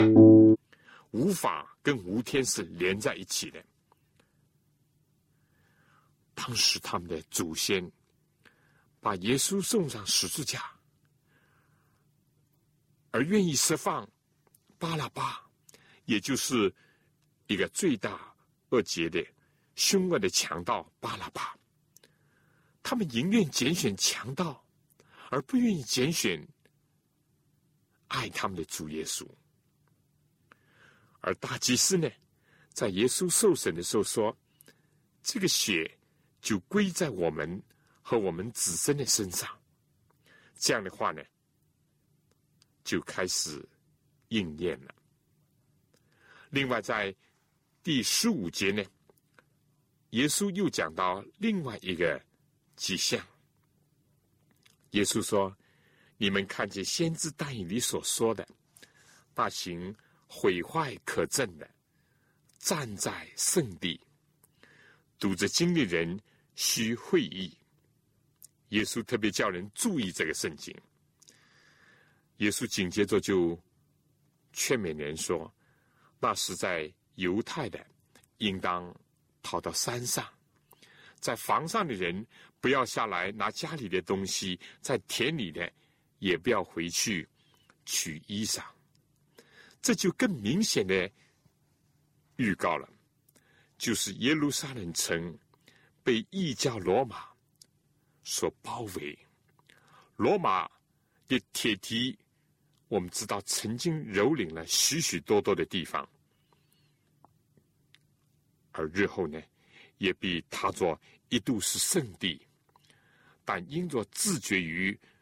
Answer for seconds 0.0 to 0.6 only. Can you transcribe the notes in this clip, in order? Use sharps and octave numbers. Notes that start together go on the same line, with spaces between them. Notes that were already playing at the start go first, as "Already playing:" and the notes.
Already playing: A2
A2